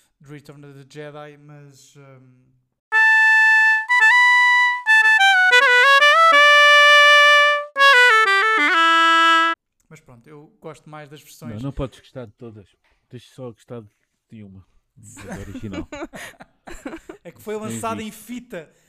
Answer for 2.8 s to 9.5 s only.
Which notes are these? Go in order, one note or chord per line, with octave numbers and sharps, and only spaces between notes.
A5
B5
A5
B5
A5
A5
G5
F#5
B4
C#5
B4
C#5
D5
E5
D5
C#5
B4
A4
G4
A4
D4
F#4
E4